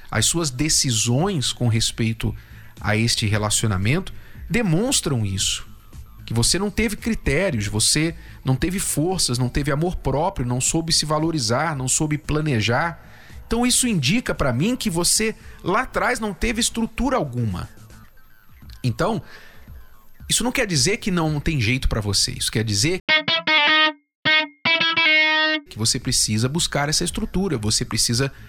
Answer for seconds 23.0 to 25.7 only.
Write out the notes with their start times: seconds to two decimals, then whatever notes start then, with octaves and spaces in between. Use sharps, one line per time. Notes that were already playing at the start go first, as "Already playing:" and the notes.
23.09 D#4
23.28 E4
23.48 D#4
23.58 D4
23.67 D#4
24.27 D#4
24.67 E4
24.81 E4
24.97 E4
25.06 D#4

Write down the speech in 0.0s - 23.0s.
as suas decisões com respeito a este relacionamento demonstram isso. Que você não teve critérios, você não teve forças, não teve amor próprio, não soube se valorizar, não soube planejar. Então isso indica para mim que você lá atrás não teve estrutura alguma. Então, isso não quer dizer que não tem jeito para você. Isso quer dizer